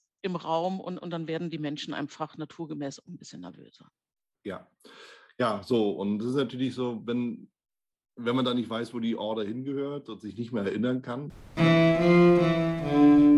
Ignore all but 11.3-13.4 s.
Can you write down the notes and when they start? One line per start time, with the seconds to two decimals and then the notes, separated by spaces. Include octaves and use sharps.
11.57 E3
11.99 F3
12.41 E3
12.83 D3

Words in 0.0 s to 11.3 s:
im Raum und, und dann werden die Menschen einfach naturgemäß auch ein bisschen nervöser. Ja, ja, so. Und das ist natürlich so, wenn wenn man da nicht weiß, wo die Order hingehört und sich nicht mehr erinnern kann.